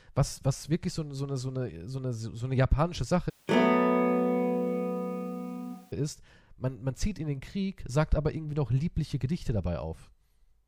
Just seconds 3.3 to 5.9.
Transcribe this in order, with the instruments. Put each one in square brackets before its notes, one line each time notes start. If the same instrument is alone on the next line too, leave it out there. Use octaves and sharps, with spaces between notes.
[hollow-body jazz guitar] F#3 A3 B3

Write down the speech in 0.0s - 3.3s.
was, was wirklich so, eine- so, eine, so, eine, so, eine, so eine japanische Sache